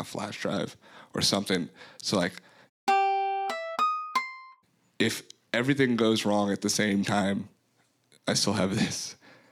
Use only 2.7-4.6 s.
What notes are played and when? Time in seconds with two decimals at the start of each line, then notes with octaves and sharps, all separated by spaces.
2.88 G4
3.50 E5
3.79 D#6
4.15 C6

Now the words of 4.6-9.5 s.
if everything goes wrong at the same time, I still have this